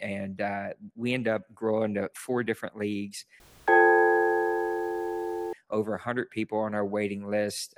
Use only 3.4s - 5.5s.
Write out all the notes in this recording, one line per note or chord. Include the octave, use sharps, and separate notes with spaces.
F4 A4 C5 G5 A5 G#6